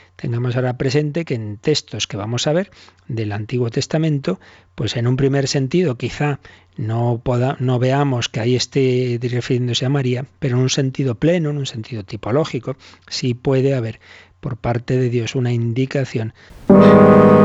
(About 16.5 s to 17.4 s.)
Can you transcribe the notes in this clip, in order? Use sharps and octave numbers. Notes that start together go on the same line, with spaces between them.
G#2 D#3 G3 G#3 B3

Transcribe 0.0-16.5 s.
tengamos ahora presente que en textos que vamos a ver del Antiguo Testamento, pues en un primer sentido quizá no, no veamos que ahí esté refiriéndose a María, pero en un sentido pleno, en un sentido tipológico, sí puede haber por parte de Dios una indicación